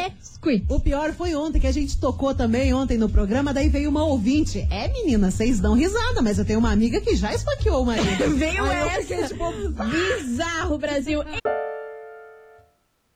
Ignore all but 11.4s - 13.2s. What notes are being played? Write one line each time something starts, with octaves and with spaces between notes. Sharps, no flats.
A4 D5 D#5 F5 F#5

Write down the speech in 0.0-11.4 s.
escute. O pior foi ontem, que a gente tocou também ontem no programa, daí veio uma ouvinte. É, menina, vocês dão risada, mas eu tenho uma amiga que já esfaqueou o marido. Veio Aí essa. fiquei, tipo, Bizarro, Brasil.